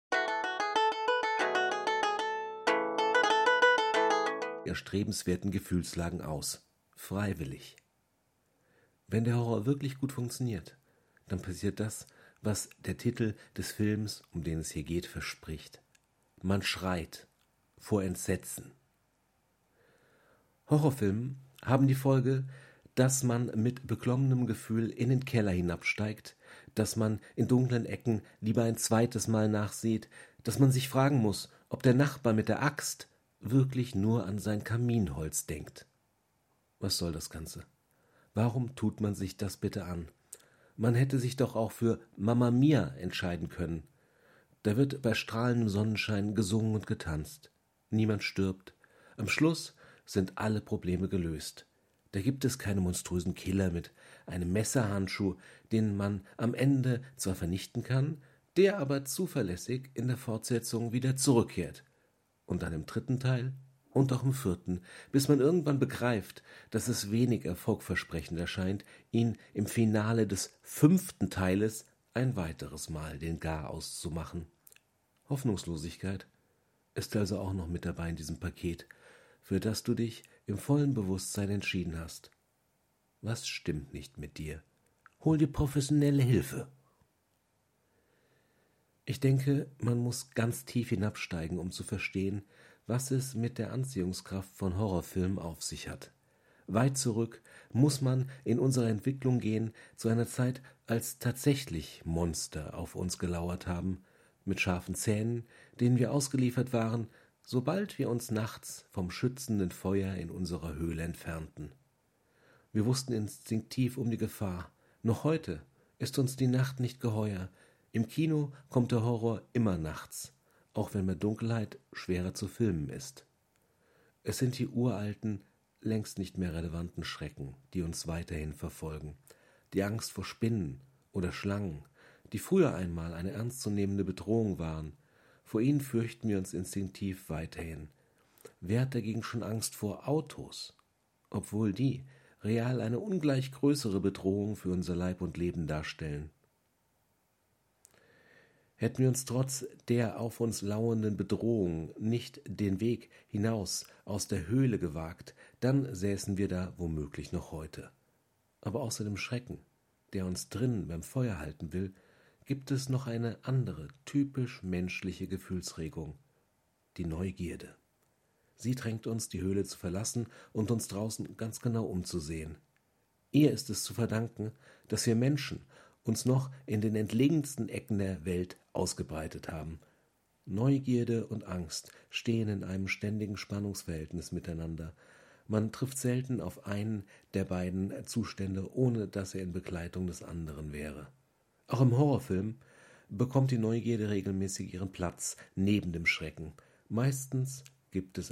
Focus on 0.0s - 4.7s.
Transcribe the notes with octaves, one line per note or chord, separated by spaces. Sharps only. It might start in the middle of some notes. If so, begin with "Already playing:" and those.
E3 A3 F#4
A4
F#4
G#4
A4
A4
B4
A4
B2 F#3 A3 G#4
F#4
G#4
A4
G#4
A4
C#3 E3 A3
A4
B4
G#4
A4
B4
B4
A4
E3 A3 A4
G#4
C#4
B3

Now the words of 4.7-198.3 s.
erstrebenswerten Gefühlslagen aus, freiwillig. Wenn der Horror wirklich gut funktioniert, dann passiert das, was der Titel des Films, um den es hier geht, verspricht. Man schreit vor Entsetzen. Horrorfilmen haben die Folge, dass man mit beklommenem Gefühl in den Keller hinabsteigt, dass man in dunklen Ecken lieber ein zweites Mal nachsieht, dass man sich fragen muss, ob der Nachbar mit der Axt wirklich nur an sein Kaminholz denkt. Was soll das Ganze? Warum tut man sich das bitte an? Man hätte sich doch auch für Mamma Mia entscheiden können. Da wird bei strahlendem Sonnenschein gesungen und getanzt. Niemand stirbt. Am Schluss sind alle Probleme gelöst. Da gibt es keine monströsen Killer mit einem Messerhandschuh, den man am Ende zwar vernichten kann, der aber zuverlässig in der Fortsetzung wieder zurückkehrt. Und dann im dritten Teil und auch im vierten, bis man irgendwann begreift, dass es wenig erfolgversprechend erscheint, ihn im Finale des fünften Teiles ein weiteres Mal den Garaus zu machen. Hoffnungslosigkeit ist also auch noch mit dabei in diesem Paket, für das du dich im vollen Bewusstsein entschieden hast. Was stimmt nicht mit dir? Hol dir professionelle Hilfe. Ich denke, man muss ganz tief hinabsteigen, um zu verstehen, was es mit der Anziehungskraft von Horrorfilmen auf sich hat. Weit zurück muss man in unserer Entwicklung gehen zu einer Zeit, als tatsächlich Monster auf uns gelauert haben, mit scharfen Zähnen, denen wir ausgeliefert waren, sobald wir uns nachts vom schützenden Feuer in unserer Höhle entfernten. Wir wussten instinktiv um die Gefahr. Noch heute ist uns die Nacht nicht geheuer. Im Kino kommt der Horror immer nachts, auch wenn bei Dunkelheit schwerer zu filmen ist. Es sind die uralten, längst nicht mehr relevanten Schrecken, die uns weiterhin verfolgen. Die Angst vor Spinnen oder Schlangen, die früher einmal eine ernstzunehmende Bedrohung waren, vor ihnen fürchten wir uns instinktiv weiterhin. Wer hat dagegen schon Angst vor Autos? Obwohl die real eine ungleich größere Bedrohung für unser Leib und Leben darstellen. Hätten wir uns trotz der auf uns lauernden Bedrohung nicht den Weg hinaus aus der Höhle gewagt, dann säßen wir da womöglich noch heute. Aber außer dem Schrecken, der uns drinnen beim Feuer halten will, gibt es noch eine andere, typisch menschliche Gefühlsregung, die Neugierde. Sie drängt uns, die Höhle zu verlassen und uns draußen ganz genau umzusehen. Ihr ist es zu verdanken, dass wir Menschen uns noch in den entlegensten Ecken der Welt ausgebreitet haben. Neugierde und Angst stehen in einem ständigen Spannungsverhältnis miteinander. Man trifft selten auf einen der beiden Zustände, ohne dass er in Begleitung des anderen wäre. Auch im Horrorfilm bekommt die Neugierde regelmäßig ihren Platz neben dem Schrecken. Meistens gibt es